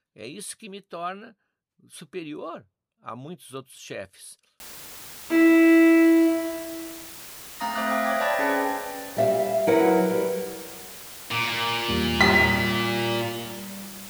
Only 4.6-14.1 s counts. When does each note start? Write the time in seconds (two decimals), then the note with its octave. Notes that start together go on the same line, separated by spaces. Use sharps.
5.30 E4
7.60 A3 C4 F5 A#5 D#6 A#6
7.75 C5 E5 F5 D6 D#6 F#6
7.87 G5 D#6 F#6 A#6
8.05 C#5 E5 D6 G#6
8.20 C5 D5 A5 B5 A6 A#6
8.39 C#4 G#4 B4 G5
9.17 G3 E5 F5
9.67 F#3 E4 A#4 B4 F#5
10.10 G3
11.31 A#2
11.88 E2 G3 A#3
12.21 G3 B6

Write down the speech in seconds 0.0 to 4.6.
É isso que me torna superior a muitos outros chefes.